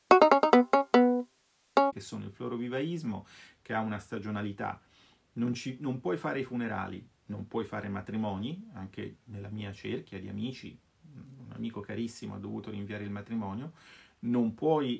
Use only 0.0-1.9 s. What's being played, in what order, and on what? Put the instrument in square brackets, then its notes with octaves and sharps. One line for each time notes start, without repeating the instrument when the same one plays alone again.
[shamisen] F#4
D#4
C#4
D#4
B3
C#4
B3
C#4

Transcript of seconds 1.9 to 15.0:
che sono il florovivaismo, che ha una stagionalità. Non, ci, non puoi fare i funerali, non puoi fare matrimoni, anche nella mia cerchia di amici, un amico carissimo ha dovuto rinviare il matrimonio, non, puoi,